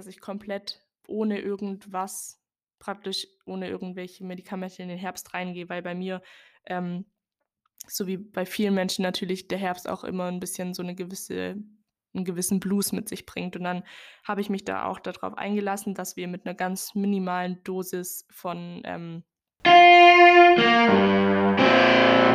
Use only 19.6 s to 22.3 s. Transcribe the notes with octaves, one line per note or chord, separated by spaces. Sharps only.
F4
A#3
G2
A#2 C4